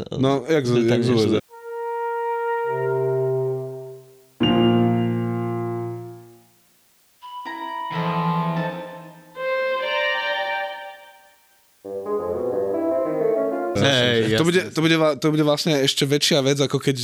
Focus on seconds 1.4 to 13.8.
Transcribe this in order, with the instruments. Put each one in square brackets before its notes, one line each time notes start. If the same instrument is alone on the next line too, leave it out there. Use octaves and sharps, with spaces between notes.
[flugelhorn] A#4
[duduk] C3
[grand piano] A#2 F3 F7
[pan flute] B5
[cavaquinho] E4 A#5
[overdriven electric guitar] E2 [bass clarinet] F3 [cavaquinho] E4 A4 D#5
[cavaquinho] D#4 A4 A5 [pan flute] C5
[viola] C5
[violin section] D5 A#5
[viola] G5
[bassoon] G2
G#3
F2
B2
G2
E4
C4
D#3
A3
C#4
F4